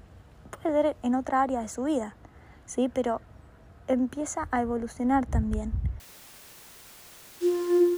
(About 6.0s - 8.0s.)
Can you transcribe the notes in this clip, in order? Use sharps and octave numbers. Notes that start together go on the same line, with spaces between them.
F4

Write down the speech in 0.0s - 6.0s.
Puede ser en otra área de su vida, ¿sí? Pero empieza a evolucionar también.